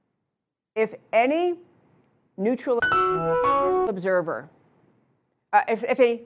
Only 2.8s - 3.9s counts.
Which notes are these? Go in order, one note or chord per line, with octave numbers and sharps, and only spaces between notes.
F#6
F#4 E6
E3
B4
C#4 C#6
F#4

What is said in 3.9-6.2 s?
observer, uh, if, if a